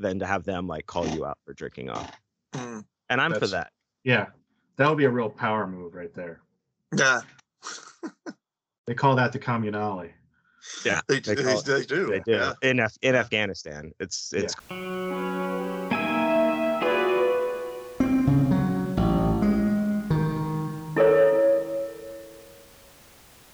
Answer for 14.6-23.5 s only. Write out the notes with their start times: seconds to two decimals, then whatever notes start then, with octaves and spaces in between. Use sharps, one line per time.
14.71 F#3
15.10 C#4 B4
15.54 G4
15.91 D#3 A#3 E5 G#5 E6
16.82 F4 F#4 G#4 B4 D5 G#5
18.00 C4
18.27 C#3
18.51 F#3
18.97 A1
19.42 G#3
20.10 D#3
20.97 E4 A4 A#4 C#5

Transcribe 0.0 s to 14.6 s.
than to have them like call you out for jerking off. Mm, And I'm for that. Yeah, that would be a real power move right there. yeah. They call that the communale. Yeah, They, they they, it- they do. They do Yeah. in Af- in Afghanistan. It's it's Yeah.